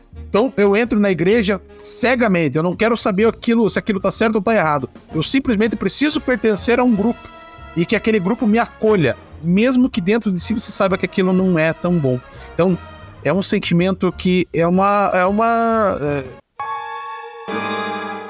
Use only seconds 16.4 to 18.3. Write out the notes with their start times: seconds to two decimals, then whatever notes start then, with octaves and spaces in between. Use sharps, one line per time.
16.59 A#4 G#5 A5 C#6
17.48 G#2 G3 A3 G#4 A#4 D6 D#6